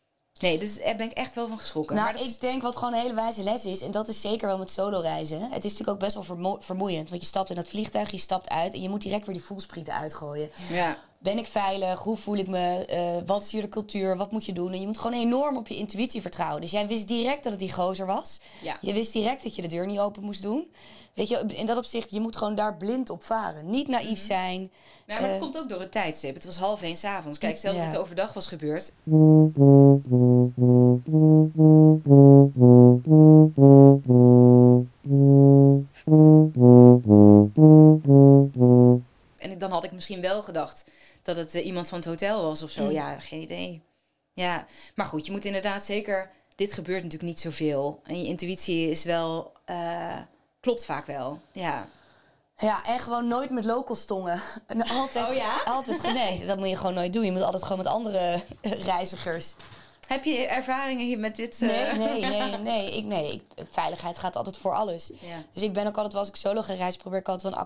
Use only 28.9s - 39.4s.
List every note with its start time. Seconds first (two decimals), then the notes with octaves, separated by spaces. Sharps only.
29.09 D#3
29.58 C#3
30.09 B2
30.58 B2
31.08 D#3
31.57 D#3
32.07 C#3
32.58 B2
33.08 D#3
33.58 C#3
34.08 B2
35.08 C#3
36.08 D#3
36.58 B2
37.07 G#2
37.58 D#3
38.07 C#3
38.57 B2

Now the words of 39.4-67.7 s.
En dan had ik misschien wel gedacht dat het eh, iemand van het hotel was of zo. Mm. Ja, geen idee. Ja, maar goed, je moet inderdaad zeker... Dit gebeurt natuurlijk niet zoveel. En je intuïtie is wel... eh, klopt vaak wel. Ja. Ja, en gewoon nooit met locals tongen. En altijd, Oh ja? altijd, nee, dat moet je gewoon nooit doen. Je moet altijd gewoon met andere reizigers. Heb je ervaringen hier met dit? eh, Nee, nee, nee, nee. Ik, nee ik, veiligheid gaat altijd voor alles. Ja. Dus ik ben ook altijd, als ik solo ga reizen, probeer ik altijd wel een